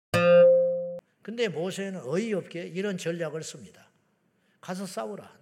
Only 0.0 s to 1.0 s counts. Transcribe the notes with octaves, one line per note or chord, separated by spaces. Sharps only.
F3